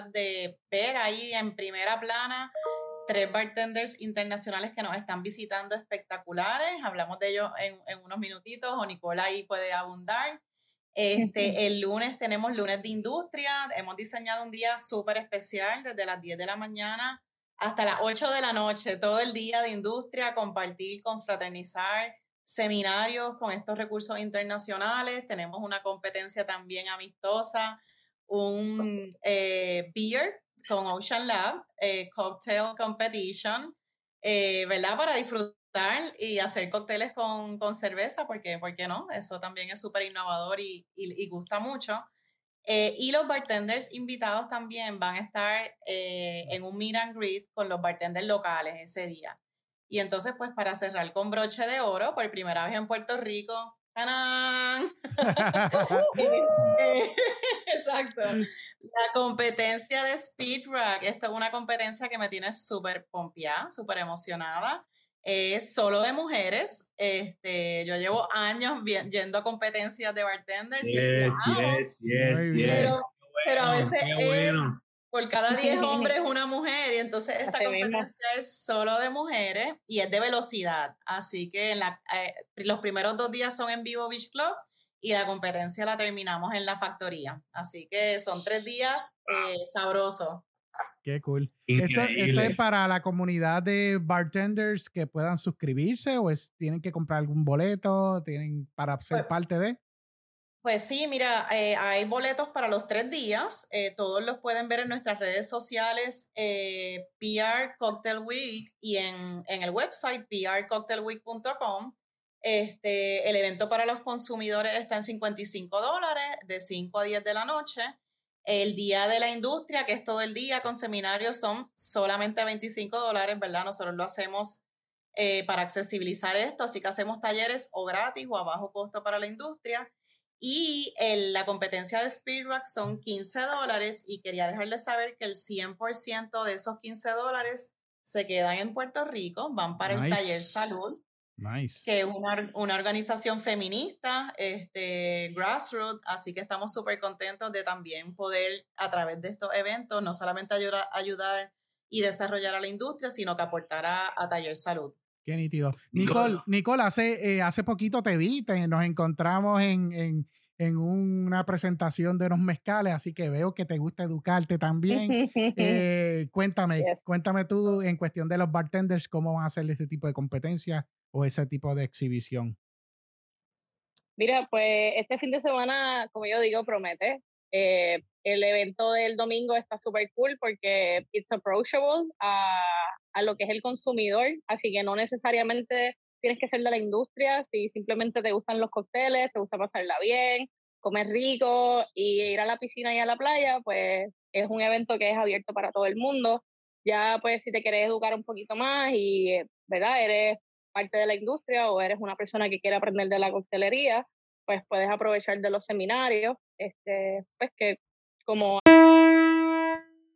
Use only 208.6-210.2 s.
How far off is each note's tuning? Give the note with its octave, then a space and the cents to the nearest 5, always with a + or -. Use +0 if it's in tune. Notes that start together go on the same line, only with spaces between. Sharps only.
E4 -30